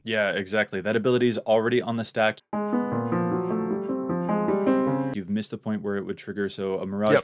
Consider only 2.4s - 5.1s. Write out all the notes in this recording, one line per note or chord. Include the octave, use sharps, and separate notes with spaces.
G#3
B3
A#2
F3
F#3
A3
G3
C4
F3
G#3
G3
C4
C#3